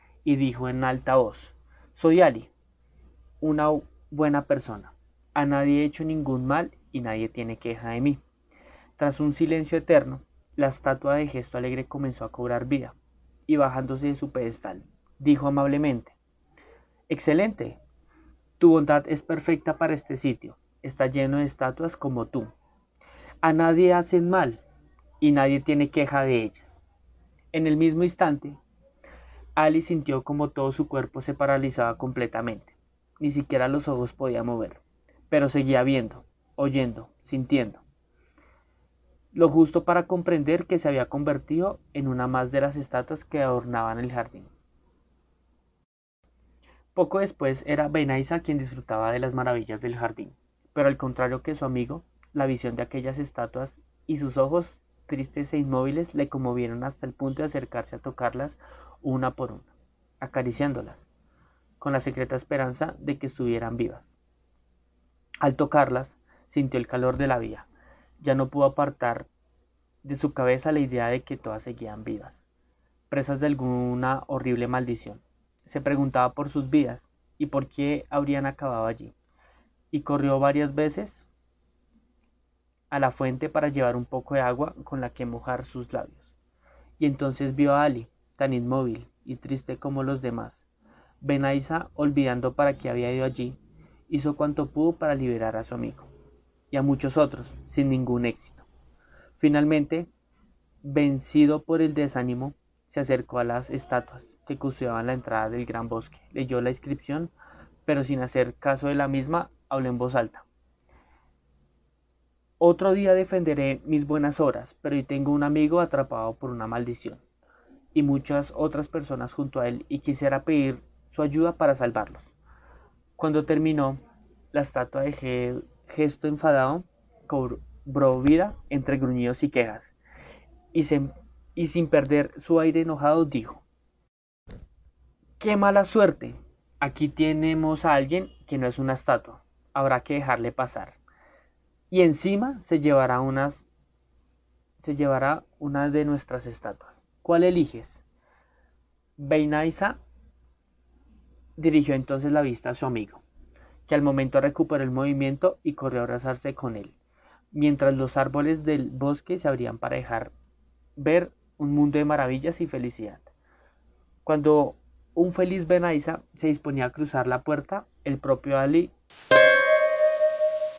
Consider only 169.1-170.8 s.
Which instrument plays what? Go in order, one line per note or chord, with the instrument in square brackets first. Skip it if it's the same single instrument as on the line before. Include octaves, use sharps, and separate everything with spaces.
[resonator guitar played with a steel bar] C5 C#5 [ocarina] D#5